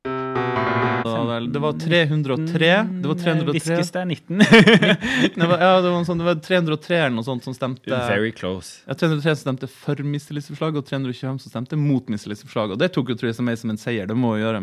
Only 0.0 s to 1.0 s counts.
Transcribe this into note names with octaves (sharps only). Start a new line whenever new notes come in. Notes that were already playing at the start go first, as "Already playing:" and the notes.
C3
B2
A2
A#2
B2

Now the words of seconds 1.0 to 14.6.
Det var, vel. det var 303. Det var 303. Viskes det? 19? Det var, ja, det var, sånn, det var 303 eller noe sånt som stemte Very close. ja, 303 som stemte for mistillitsforslaget, og 325 som stemte mot mistillitsforslaget. Og det tok jo Theresa May som en seier, det må hun gjøre.